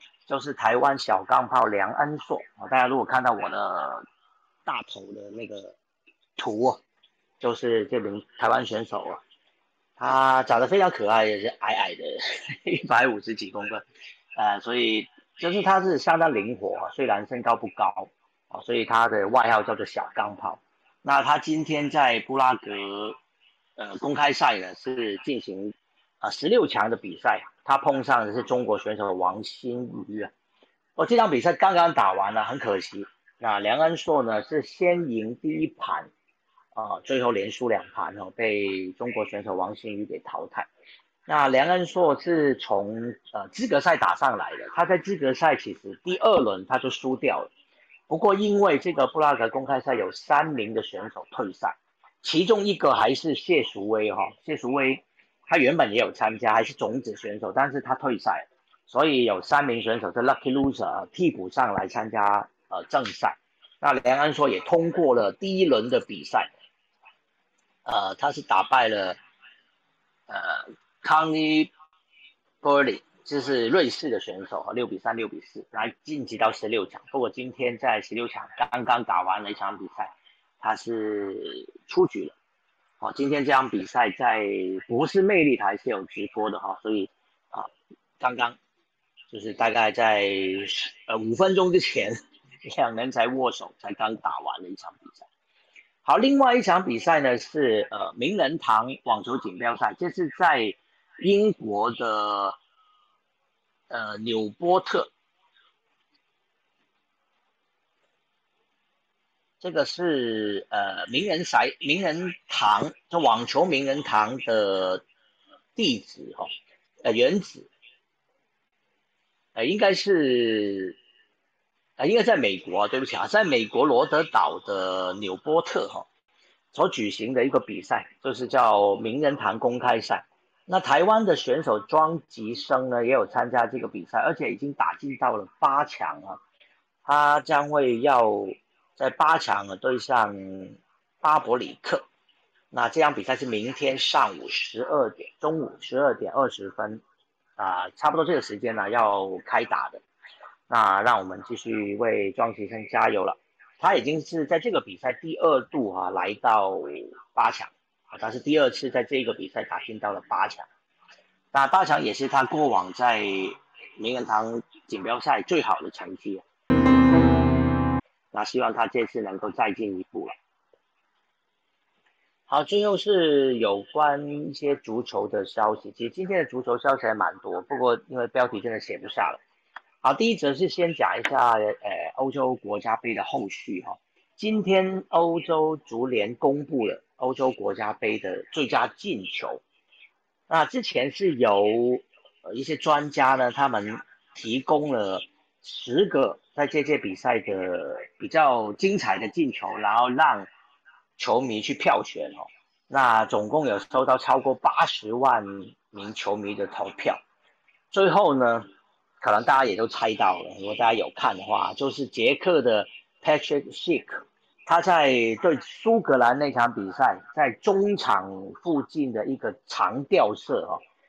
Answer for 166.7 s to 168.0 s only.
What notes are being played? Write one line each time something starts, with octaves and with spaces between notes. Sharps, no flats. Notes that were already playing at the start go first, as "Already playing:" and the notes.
Already playing: E2 C3 E3 A#3 C4 D4
C4
E2 C3 E3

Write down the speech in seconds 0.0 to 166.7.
就是台湾小钢炮梁恩硕啊。大家如果看到我的大头的那个图，就是这名台湾选手啊。他长得非常可爱，也是矮矮的，一百五十几公分，呃，所以就是他是相当灵活，虽然身高不高，啊，所以他的外号叫做小钢炮。那他今天在布拉格，呃，公开赛呢是进行啊十六强的比赛，他碰上的是中国选手王欣瑜啊。哦，这场比赛刚刚打完了，很可惜，那梁安硕呢是先赢第一盘。啊，最后连输两盘哦，被中国选手王欣瑜给淘汰。那梁恩硕是从呃资格赛打上来的，他在资格赛其实第二轮他就输掉了。不过因为这个布拉格公开赛有三名的选手退赛，其中一个还是谢淑薇哈，谢淑薇他原本也有参加，还是种子选手，但是他退赛，所以有三名选手是 lucky loser 替补上来参加呃正赛。那梁安说也通过了第一轮的比赛。呃，他是打败了呃康尼波利，就是瑞士的选手，六比三、六比四来晋级到十六强。不过今天在十六强刚刚打完了一场比赛，他是出局了。好，今天这场比赛在不是魅力台是有直播的哈，所以啊，刚刚就是大概在呃五分钟之前，两人才握手，才刚打完了一场比赛。好，另外一场比赛呢是呃名人堂网球锦标赛，这是在英国的呃纽波特，这个是呃名人赛名人堂，这网球名人堂的地址哈，呃原址，呃应该是。啊，应该在美国，对不起啊，在美国罗德岛的纽波特哈所举行的一个比赛，就是叫名人堂公开赛。那台湾的选手庄吉生呢，也有参加这个比赛，而且已经打进到了八强啊。他将会要在八强啊对上巴伯里克。那这场比赛是明天上午十二点，中午十二点二十分啊，差不多这个时间呢要开打的。那让我们继续为庄吉生加油了。他已经是在这个比赛第二度哈来到八强啊，他是第二次在这个比赛打进到了八强。那八强也是他过往在名人堂锦标赛最好的成绩。